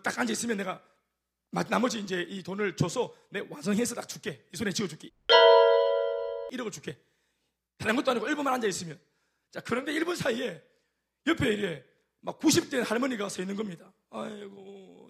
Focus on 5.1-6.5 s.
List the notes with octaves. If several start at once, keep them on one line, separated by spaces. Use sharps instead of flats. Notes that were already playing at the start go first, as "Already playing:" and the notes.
A#4 B4 C#5 E5 A#5 B5